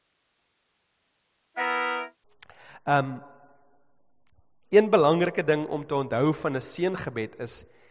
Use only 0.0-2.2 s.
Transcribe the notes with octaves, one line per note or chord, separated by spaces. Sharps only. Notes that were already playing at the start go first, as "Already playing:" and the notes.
B3 E4 A#4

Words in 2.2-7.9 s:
Um een belangrike ding om te onthou van 'n seëngebed is